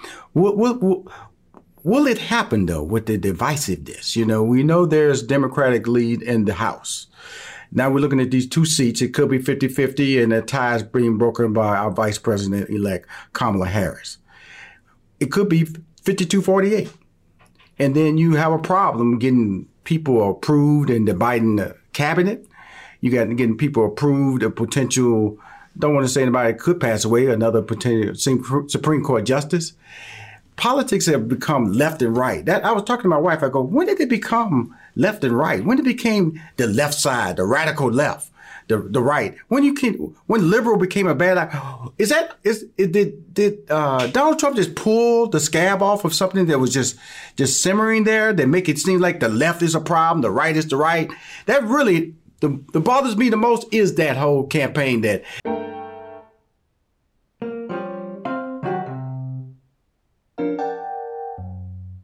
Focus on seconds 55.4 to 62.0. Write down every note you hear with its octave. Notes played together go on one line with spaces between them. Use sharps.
G2 A3 A#4 G5 A#5
A#3
F3 G3 C#4
C4 F5
D#3 F#3 F#4 G4
C3
F3 C#4 D4 A#4 F5
A#4 D5 F#5 G5 A5
F#2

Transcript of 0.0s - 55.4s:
Will, will, will, it happen though with the divisiveness? You know, we know there's Democratic lead in the House. Now we're looking at these two seats. It could be 50 50, and the tie is being broken by our Vice President elect, Kamala Harris. It could be 52 48. And then you have a problem getting people approved in the Biden cabinet. You got getting people approved, a potential, don't want to say anybody could pass away, another potential Supreme Court justice politics have become left and right. That I was talking to my wife. I go, when did it become left and right? When it became the left side, the radical left, the the right? When you can, when liberal became a bad, is that is it, did did uh, Donald Trump just pull the scab off of something that was just just simmering there that make it seem like the left is a problem, the right is the right? That really the, the bothers me the most is that whole campaign that